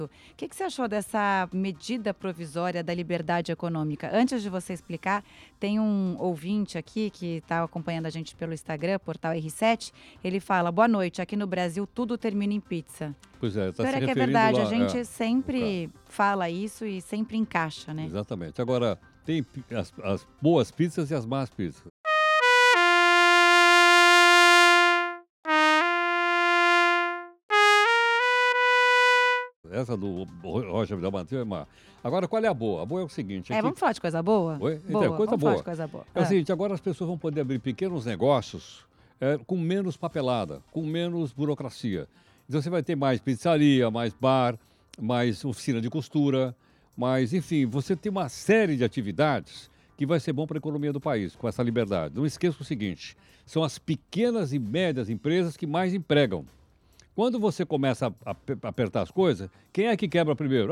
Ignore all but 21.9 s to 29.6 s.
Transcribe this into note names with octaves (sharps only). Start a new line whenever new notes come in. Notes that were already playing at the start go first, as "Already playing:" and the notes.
D#5
B4
F4
D#4
F4
G#4
A#4
B4
B4